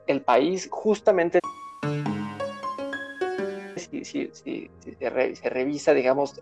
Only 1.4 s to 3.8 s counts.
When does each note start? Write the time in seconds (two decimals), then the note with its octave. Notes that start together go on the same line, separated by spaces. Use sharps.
1.44 C#6
1.83 D3
2.06 G#2
2.40 C#5
2.63 C6
2.78 C#4
2.93 G#6
3.21 F#4
3.38 G3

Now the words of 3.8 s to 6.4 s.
si, si, si, se, revisa, digamos,